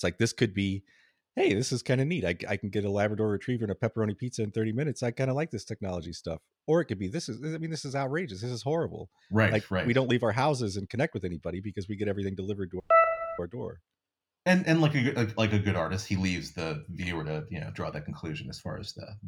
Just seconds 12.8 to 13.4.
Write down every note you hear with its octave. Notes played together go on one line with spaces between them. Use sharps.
E5